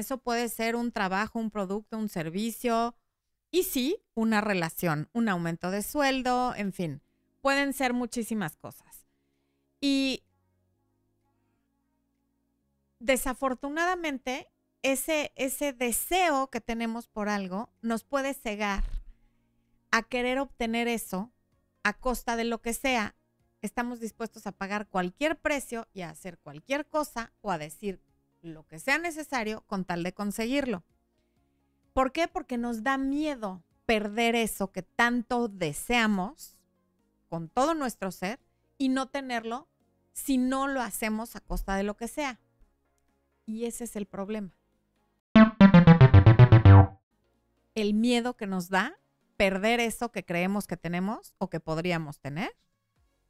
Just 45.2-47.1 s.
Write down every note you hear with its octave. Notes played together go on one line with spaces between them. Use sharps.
A3
G3
F3
E3
C3
G2
A2
B2
A2
G2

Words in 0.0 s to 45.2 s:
Eso puede ser un trabajo, un producto, un servicio y sí, una relación, un aumento de sueldo, en fin, pueden ser muchísimas cosas. Y desafortunadamente, ese, ese deseo que tenemos por algo nos puede cegar a querer obtener eso a costa de lo que sea, estamos dispuestos a pagar cualquier precio y a hacer cualquier cosa o a decir lo que sea necesario con tal de conseguirlo. ¿Por qué? Porque nos da miedo perder eso que tanto deseamos con todo nuestro ser y no tenerlo si no lo hacemos a costa de lo que sea. Y ese es el problema.